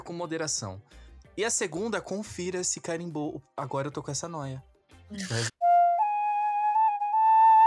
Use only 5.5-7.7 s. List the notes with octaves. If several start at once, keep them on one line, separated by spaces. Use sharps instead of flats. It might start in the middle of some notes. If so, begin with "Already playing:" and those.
F5
A5
G#5
A5
G#5
G#5
A5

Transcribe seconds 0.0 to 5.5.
com moderação. E a segunda, confira se carimbou. Agora eu tô com essa noia. O resto